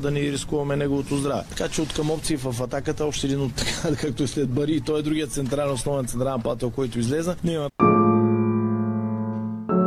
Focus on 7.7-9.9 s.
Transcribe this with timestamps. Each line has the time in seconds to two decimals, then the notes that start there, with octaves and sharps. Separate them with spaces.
7.80 A2 F3 G#3 D6
9.69 F#3 A3 E6